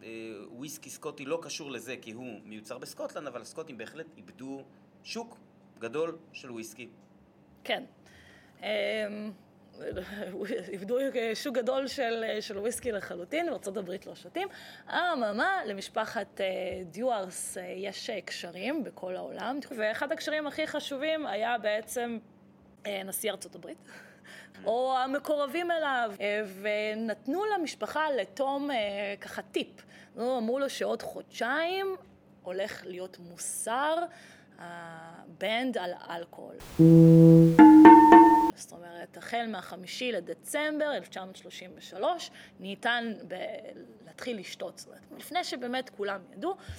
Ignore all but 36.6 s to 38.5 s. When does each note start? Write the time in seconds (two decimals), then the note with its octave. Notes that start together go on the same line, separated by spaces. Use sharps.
36.79 E3
37.59 D#4
37.85 E4
38.12 E4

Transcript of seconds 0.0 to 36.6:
וויסקי סקוטי לא קשור לזה כי הוא מיוצר בסקוטלנד, אבל הסקוטים בהחלט איבדו שוק גדול של וויסקי. כן. איבדו שוק גדול של, של וויסקי לחלוטין, בארה"ב לא שותים. אממה, למשפחת אה, דיוארס אה, יש אה, קשרים בכל העולם, ואחד הקשרים הכי חשובים היה בעצם נשיא ארצות הברית. או המקורבים אליו, ונתנו למשפחה, לתום, ככה טיפ. אמרו לו שעוד חודשיים הולך להיות מוסר הבנד על אלכוהול.